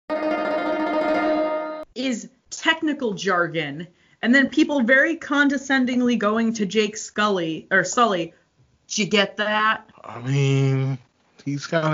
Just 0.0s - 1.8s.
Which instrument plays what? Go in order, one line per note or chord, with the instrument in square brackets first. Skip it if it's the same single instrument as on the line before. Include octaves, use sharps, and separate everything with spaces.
[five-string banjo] D#4
F4
D#4
F4
D#4
F4
D#4
F4
D#4
F4
D#4
F4
D#4
F4
D#4
F4
D#4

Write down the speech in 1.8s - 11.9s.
is technical jargon, and then people very condescendingly going to Jake Scully or Sully. Did you get that? I mean, he's kind